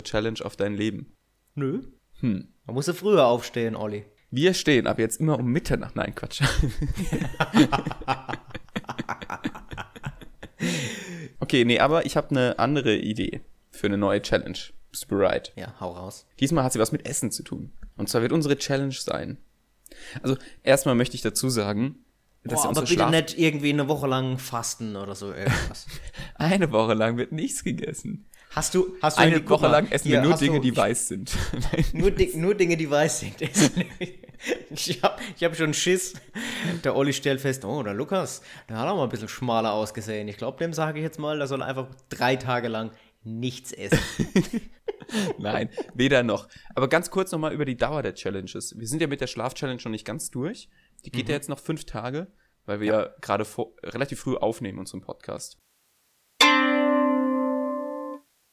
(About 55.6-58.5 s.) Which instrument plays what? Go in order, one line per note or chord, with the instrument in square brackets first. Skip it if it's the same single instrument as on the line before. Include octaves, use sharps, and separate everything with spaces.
[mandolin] C4 D4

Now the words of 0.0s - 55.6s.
Challenge auf dein Leben. Nö. Hm. Man musste früher aufstehen, Olli. Wir stehen ab jetzt immer um Mitternacht. Nein, Quatsch. okay, nee, aber ich habe eine andere Idee für eine neue Challenge. Bist du bereit? Ja, hau raus. Diesmal hat sie was mit Essen zu tun. Und zwar wird unsere Challenge sein. Also, erstmal möchte ich dazu sagen, Boah, aber bitte Schlaf nicht irgendwie eine Woche lang fasten oder so irgendwas. eine Woche lang wird nichts gegessen. Hast du, hast du Eine Woche lang essen wir nur Dinge, du, die weiß sind. Nur, Di nur Dinge, die weiß sind. ich habe ich hab schon Schiss. Der Olli stellt fest, oh, der Lukas, der hat auch mal ein bisschen schmaler ausgesehen. Ich glaube, dem sage ich jetzt mal, der soll einfach drei Tage lang nichts essen. Nein, weder noch. Aber ganz kurz nochmal über die Dauer der Challenges. Wir sind ja mit der Schlaf-Challenge noch nicht ganz durch. Die geht ja jetzt noch fünf Tage, weil wir ja, gerade vor- relativ früh aufnehmen, unseren Podcast.